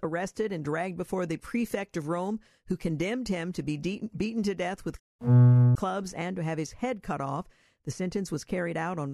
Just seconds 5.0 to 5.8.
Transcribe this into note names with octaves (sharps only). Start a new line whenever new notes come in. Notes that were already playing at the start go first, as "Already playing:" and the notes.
B2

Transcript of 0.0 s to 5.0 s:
arrested and dragged before the prefect of Rome, who condemned him to be de- beaten to death with